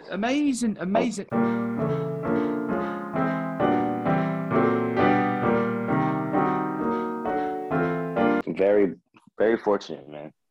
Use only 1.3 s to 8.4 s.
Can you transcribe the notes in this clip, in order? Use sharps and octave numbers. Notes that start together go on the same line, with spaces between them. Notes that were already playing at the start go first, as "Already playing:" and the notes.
A#2 G3 A#3
C#3 E3 A3
D3 F3 A#3 C#4 E4
F3 G#3 C#4 F4
E3 G#3 C4 E4
A#2 G3 B3 D4 F#4
E3 G3 C4
A#2 F#3 A3 C4
B2 G3 B3 D4 G4
A#2 G3 A#3
C3 D#3 G3
D#3 G3 C4 D#4 F#4
F#3 A#3 D#4
F#3 A3 D4 F#4
E3 A3 C4 F4
G3 A#3 D4 F4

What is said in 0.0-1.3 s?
amazing, amazing.